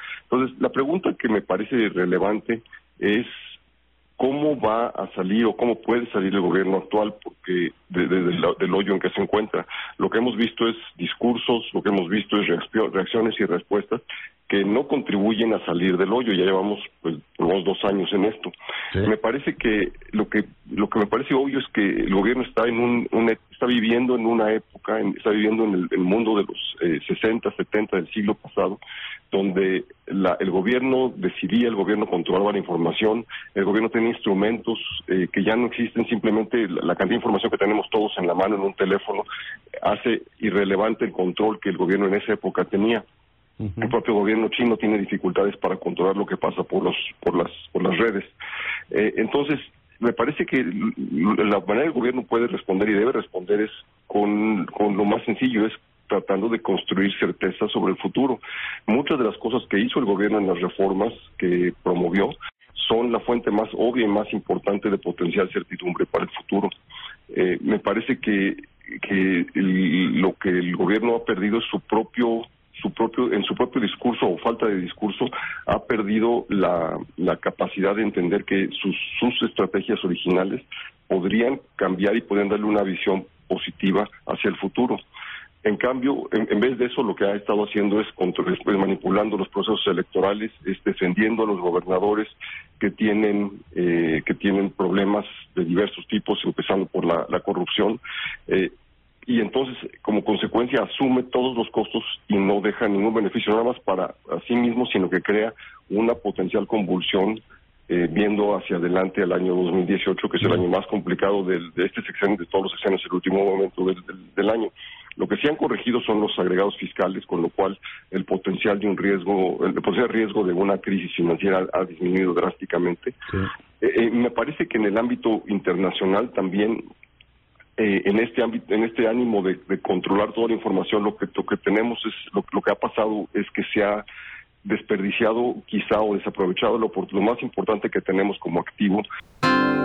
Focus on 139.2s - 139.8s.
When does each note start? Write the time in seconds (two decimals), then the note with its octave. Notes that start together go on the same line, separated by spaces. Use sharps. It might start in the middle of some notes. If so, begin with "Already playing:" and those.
139.43 G2 D3 G3 C4 D4 F4